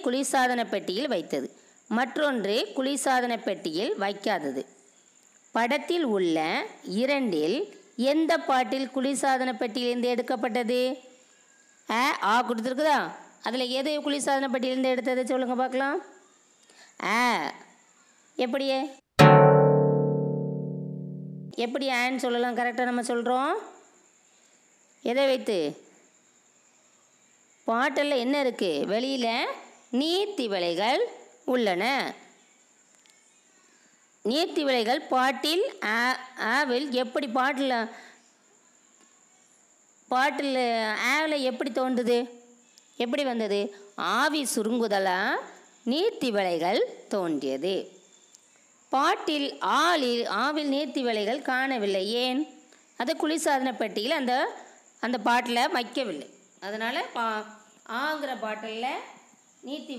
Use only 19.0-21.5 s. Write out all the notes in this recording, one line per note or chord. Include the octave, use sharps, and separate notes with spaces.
D3 D#3 F#3 A3 C4